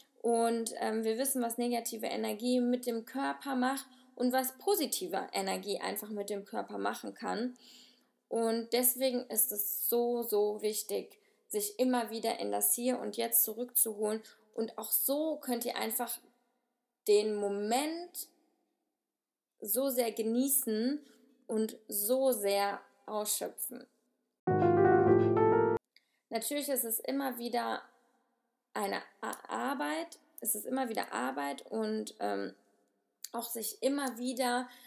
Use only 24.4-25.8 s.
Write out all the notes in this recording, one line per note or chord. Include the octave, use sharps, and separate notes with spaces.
G#2 D#3 F#4
F4
G4
F#4
F4
F#4
A2 F3 G4
A4
A#4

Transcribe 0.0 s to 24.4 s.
Und ähm, wir wissen, was negative Energie mit dem Körper macht und was positive Energie einfach mit dem Körper machen kann. Und deswegen ist es so, so wichtig, sich immer wieder in das Hier und Jetzt zurückzuholen. Und auch so könnt ihr einfach den Moment so sehr genießen und so sehr ausschöpfen.